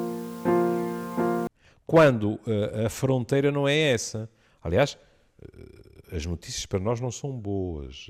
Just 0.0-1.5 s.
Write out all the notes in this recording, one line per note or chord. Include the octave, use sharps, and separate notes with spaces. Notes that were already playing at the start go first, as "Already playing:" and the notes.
Already playing: F3 A#3 F4
F3 A#3 F4
F3 A#3 F4